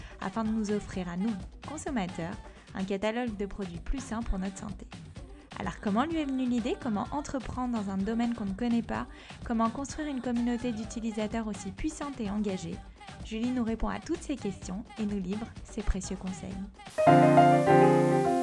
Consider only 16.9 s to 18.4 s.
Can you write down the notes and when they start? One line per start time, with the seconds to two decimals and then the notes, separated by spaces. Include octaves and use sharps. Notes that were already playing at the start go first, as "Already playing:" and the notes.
16.98 D#5
17.06 D3 F3 C4 F5
17.22 D#5
17.37 F5
17.51 D5
17.66 D3 F3 C4 G4
17.81 G#4
18.11 G4
18.25 C4 F4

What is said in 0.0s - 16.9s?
afin de nous offrir à nous, consommateurs, un catalogue de produits plus sains pour notre santé. Alors comment lui est venue l'idée? Comment entreprendre dans un domaine qu'on ne connaît pas? Comment construire une communauté d'utilisateurs aussi puissante et engagée? Julie nous répond à toutes ces questions et nous livre ses précieux conseils.